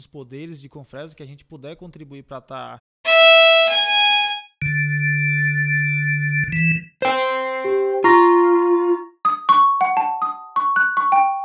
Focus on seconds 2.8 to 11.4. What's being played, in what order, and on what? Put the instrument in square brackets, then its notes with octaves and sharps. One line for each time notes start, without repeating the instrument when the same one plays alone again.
[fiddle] E5
G#5
[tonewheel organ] D3
E3
[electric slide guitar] C5 G5
[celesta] G4
[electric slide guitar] F4 [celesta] A#5 C#6 A#6
[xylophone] D#6
C#6
F#5
A5
D#6
C#6
F#6
C#6
G5